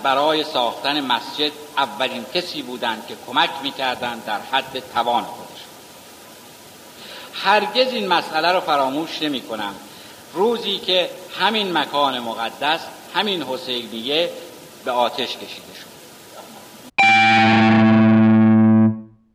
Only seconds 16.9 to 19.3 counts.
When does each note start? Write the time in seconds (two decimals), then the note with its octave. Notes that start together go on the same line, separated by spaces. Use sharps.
16.99 A2 G5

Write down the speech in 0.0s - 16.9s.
برای ساختن مسجد اولین کسی بودند که کمک می‌کردند در حد توان خودشون هرگز این مسئله رو فراموش نمی کنم روزی که همین مکان مقدس همین حسینیه به آتش کشیده شد.